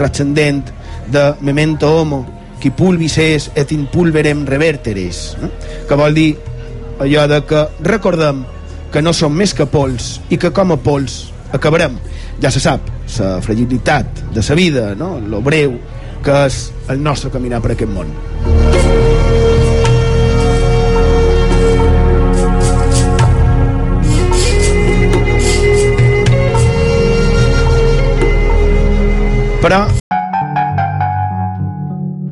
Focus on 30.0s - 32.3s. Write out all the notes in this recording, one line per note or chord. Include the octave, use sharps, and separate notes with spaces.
F#3 F#5 G#5
G5 A5
D3
F#5 G#5
G2
F5 G5
G2 F#5 G#5
F#3
D3
F#3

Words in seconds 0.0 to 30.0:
transcendent de memento homo qui pulvis és et in pulverem reverteres eh? que vol dir allò de que recordem que no som més que pols i que com a pols acabarem ja se sap, la fragilitat de la vida, no? lo breu que és el nostre caminar per aquest món però